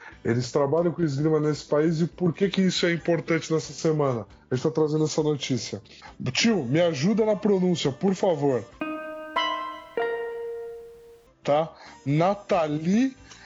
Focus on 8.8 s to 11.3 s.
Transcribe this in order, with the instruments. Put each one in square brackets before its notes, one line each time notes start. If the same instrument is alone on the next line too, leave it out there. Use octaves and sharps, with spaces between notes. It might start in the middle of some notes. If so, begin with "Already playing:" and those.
[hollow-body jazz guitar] D#4
[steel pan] E5 B5 C6
[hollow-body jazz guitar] A#4 F5 A#5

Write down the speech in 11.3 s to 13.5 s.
tá? Nathalie